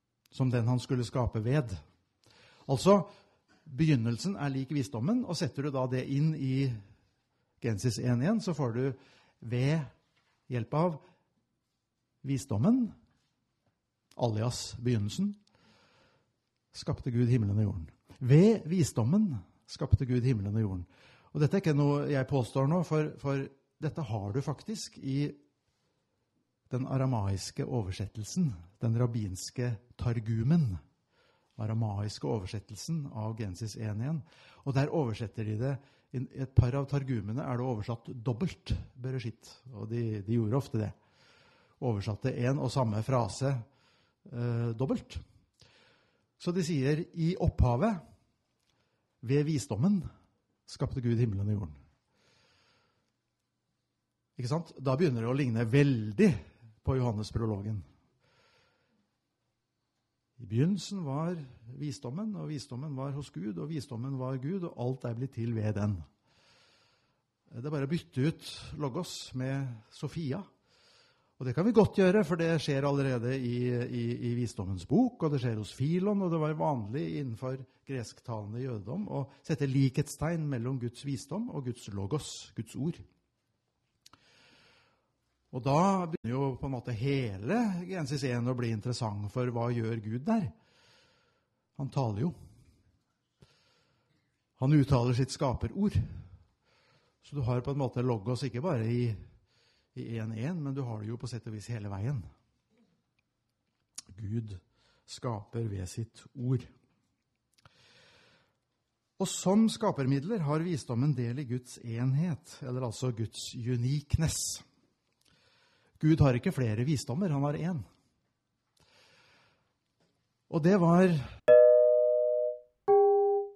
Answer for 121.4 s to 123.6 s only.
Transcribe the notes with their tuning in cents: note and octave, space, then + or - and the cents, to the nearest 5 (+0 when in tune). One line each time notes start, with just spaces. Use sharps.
B4 +0 D#5 -30
G#4 -40 G5 +0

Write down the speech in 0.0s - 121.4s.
som den han skulle skape ved. Altså, begynnelsen er lik visdommen, og setter du da det inn i Gensis 1.1, så får du ved hjelp av visdommen, alias begynnelsen, skapte Gud himmelen og jorden. Ved visdommen skapte Gud himmelen og jorden. Og dette er ikke noe jeg påstår nå, for, for dette har du faktisk i den aramaiske oversettelsen, den rabbinske targumen. Aramaiske oversettelsen av Genesis 1.1. Og der oversetter de det I et par av targumene er det oversatt dobbelt bereshit. Og de, de gjorde ofte det. Oversatte én og samme frase eh, dobbelt. Så de sier i opphavet, ved visdommen, skapte Gud himmelen og jorden. Ikke sant? Da begynner det å ligne veldig på Johannes-prologen. I begynnelsen var visdommen, og visdommen var hos Gud, og visdommen var Gud, og alt er blitt til ved den. Det er bare å bytte ut Logos med Sofia. Og det kan vi godt gjøre, for det skjer allerede i, i, i Visdommens bok, og det skjer hos Filon, og det var vanlig innenfor gresktalende jødedom å sette likhetstegn mellom Guds visdom og Guds logos, Guds ord. Og da begynner jo på en måte hele Genesis 1 å bli interessant, for hva gjør Gud der? Han taler jo. Han uttaler sitt skaperord. Så du har på en måte logos ikke bare i 1.1, men du har det jo på sett og vis hele veien. Gud skaper ved sitt ord. Og som skapermidler har visdommen del i Guds enhet, eller altså Guds uniqueness. Gud har ikke flere visdommer, han har én. Og det var